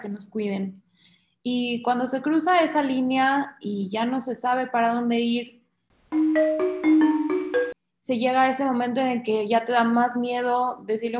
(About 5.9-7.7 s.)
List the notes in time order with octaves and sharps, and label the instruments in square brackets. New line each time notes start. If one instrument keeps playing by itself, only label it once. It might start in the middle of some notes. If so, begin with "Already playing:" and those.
[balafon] D#4
D#5
F#4
D#4
D4
F#4
B4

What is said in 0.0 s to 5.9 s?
que nos cuiden. Y cuando se cruza esa línea y ya no se sabe para dónde ir,